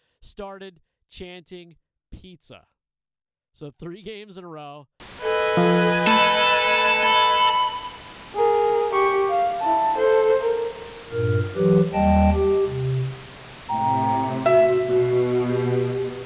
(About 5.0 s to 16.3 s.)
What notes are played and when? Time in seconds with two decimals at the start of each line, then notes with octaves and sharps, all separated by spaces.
5.23 A4 B4 D#5 G#5
5.57 F3
6.07 A3 A4 B5
7.03 A5 B5
8.35 G#4 A#4
8.92 G4 C#6
9.30 F5
9.62 E4 A5
9.97 A4 C5
10.42 A#4
11.12 G2 A#2 A#4
11.56 E3 F#3 G4 B4
11.93 D#2 G3 D#5 G5 A5
12.35 G4
12.67 C3
13.69 A2 C3 G5 A#5
14.46 F#4 E5
14.90 B2 F#4
15.49 G4